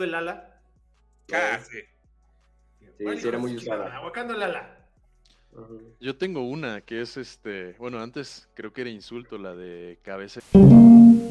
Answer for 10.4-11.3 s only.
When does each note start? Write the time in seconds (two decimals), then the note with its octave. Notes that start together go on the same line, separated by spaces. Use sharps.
10.55 G3
10.62 C#3
10.70 A#3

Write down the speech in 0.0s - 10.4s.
el ala. Ah, sí. Sí, Bueno, sí, era muy usada. Ahuecando el ala. Ujú. Yo tengo una que es este. Bueno, antes creo que era insulto la de cabeza